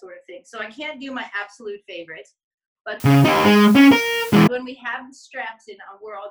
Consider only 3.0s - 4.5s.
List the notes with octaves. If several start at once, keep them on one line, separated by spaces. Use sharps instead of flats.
C#3
D#4 G4
G#3
C#4
A#4
E3 G#3